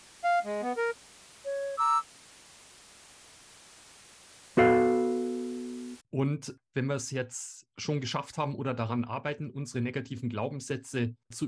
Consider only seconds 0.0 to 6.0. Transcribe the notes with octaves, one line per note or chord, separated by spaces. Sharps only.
F5
G#3
B3
A#4
C#5
A#5 D6 E6
B3 F#4 A4 F5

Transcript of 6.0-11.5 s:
Und wenn wir es jetzt schon geschafft haben oder daran arbeiten, unsere negativen Glaubenssätze zu